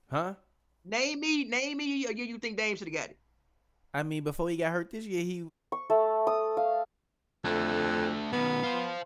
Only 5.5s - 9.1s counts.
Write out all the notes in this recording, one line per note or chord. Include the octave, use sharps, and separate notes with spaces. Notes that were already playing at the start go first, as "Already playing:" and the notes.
C#6
A3
D#6
F5
F2 A3 D4
B2 D#3 B3
F4 C5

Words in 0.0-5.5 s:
Huh? Name me, name me year you think Dame should have got it. I mean, before he got hurt this year, he.